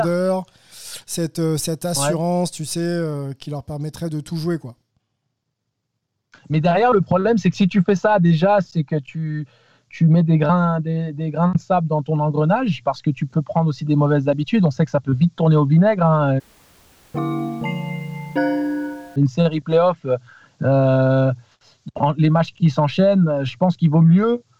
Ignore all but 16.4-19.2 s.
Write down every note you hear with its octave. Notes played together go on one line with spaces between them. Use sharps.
D3 A#3 E4 F5 D6
D3 F3 A5 C7
D4 C5 F5 A#5 F#6 G#6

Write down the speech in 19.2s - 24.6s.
Une série playoff, euh, les matchs qui s'enchaînent, je pense qu'il vaut mieux